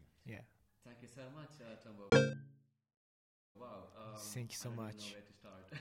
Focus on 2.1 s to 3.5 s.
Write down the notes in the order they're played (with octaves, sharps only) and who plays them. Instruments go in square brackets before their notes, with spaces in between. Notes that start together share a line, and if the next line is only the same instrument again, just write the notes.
[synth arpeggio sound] A2 C#3 G6 [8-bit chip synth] A#4 C5